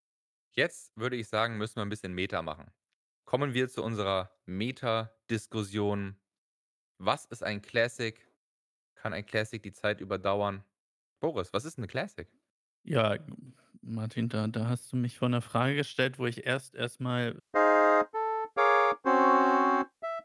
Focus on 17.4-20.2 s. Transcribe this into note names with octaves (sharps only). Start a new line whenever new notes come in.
D#4 G#4 C5 D#5 F5
A4
G#4 A#4 C#5 F5 D6
C4 C#4 F#4 C5
E5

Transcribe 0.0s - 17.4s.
Jetzt würde ich sagen, müssen wir 'n bisschen Meta machen. Kommen wir zu unserer Meta-Diskussion. Was ist ein Classic? Kann ein Classic die Zeit überdauern? Boris, was ist 'ne Classic? Ja, Martin, da da hast du mich vor 'ner Frage gestellt, wo ich erst erst mal